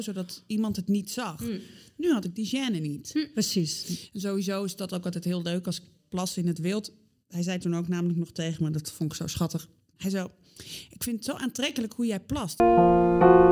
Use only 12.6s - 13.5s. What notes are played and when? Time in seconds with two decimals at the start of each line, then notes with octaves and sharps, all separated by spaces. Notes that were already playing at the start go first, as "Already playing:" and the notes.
Already playing: A#3 F4
12.77 F3
13.21 F3 F#4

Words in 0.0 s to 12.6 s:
zodat iemand het niet zag. Nu had ik die gêne niet. Precies. En sowieso is dat ook altijd heel leuk als ik plas in het wild. Hij zei toen ook namelijk nog tegen me, dat vond ik zo schattig. Hij zo, ik vind het zo aantrekkelijk hoe jij plast.